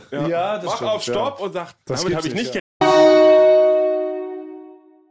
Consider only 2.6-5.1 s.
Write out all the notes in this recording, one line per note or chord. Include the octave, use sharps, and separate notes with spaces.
D#4 F#4